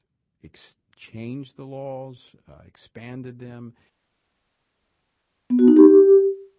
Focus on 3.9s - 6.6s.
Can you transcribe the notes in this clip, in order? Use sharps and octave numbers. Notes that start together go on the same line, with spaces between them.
B3
F#4
D#4
G4